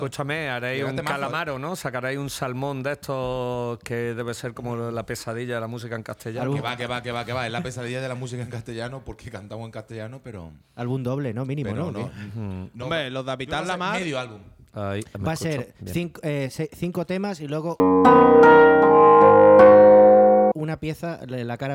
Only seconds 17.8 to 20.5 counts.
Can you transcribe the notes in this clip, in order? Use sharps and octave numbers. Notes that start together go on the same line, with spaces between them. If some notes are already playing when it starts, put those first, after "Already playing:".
Already playing: F#2
D#3 B3
D#3 A#4
G#3
G#2
G#2 F#4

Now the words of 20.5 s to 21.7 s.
una pieza, la la cara